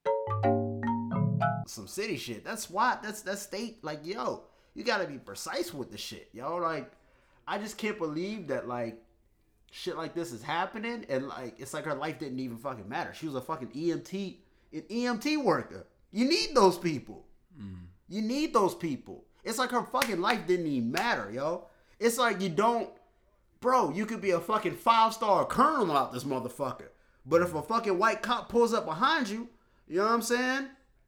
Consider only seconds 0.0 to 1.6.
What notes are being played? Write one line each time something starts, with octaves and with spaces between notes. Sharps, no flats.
A4 C#5 A#5
G#2 D6
A#3 D4 G4 C#5 F5 G5
A#3 A#5
A#2 D3 D#3 F#3
E5 F5 G#5 E6 F#6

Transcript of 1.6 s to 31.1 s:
some city shit. That's why that's that's state. Like yo, you gotta be precise with the shit, yo. Like I just can't believe that like shit like this is happening, and like it's like her life didn't even fucking matter. She was a fucking EMT, an EMT worker. You need those people. Mm. You need those people. It's like her fucking life didn't even matter, yo. It's like you don't, bro. You could be a fucking five star colonel out this motherfucker. But if a fucking white cop pulls up behind you, you know what I'm saying?